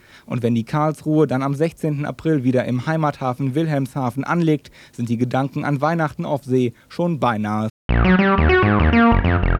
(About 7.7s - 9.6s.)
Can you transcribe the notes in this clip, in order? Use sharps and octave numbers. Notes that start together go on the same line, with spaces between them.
A#1
F#3
G3
D#2
F#4
G#2
D#2
A#3
F#1
F2
F1